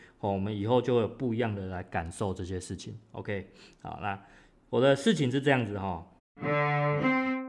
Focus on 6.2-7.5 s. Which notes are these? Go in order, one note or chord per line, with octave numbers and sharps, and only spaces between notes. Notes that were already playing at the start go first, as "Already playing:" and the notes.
D3
C4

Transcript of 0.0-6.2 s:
哦？我们以后就会有不一样的来感受这些事情。OK，好，那我的事情是这样子哈。